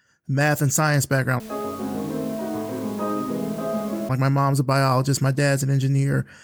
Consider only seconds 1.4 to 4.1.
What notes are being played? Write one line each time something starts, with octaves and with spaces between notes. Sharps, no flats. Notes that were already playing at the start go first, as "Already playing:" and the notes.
Already playing: A3
C#4 G#4 D#5
F#2
C#3 G#3 C4 F#4
D#3
A3 C4
A3
D#4 F#4
A2
F#3 C4
G#3
D#4 G#4 C5 D#5
C3
E3 G#3
A3
C#4 G#4 C5 E5
G#3
C#4 E4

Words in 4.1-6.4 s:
Like my mom's a biologist, my dad's an engineer,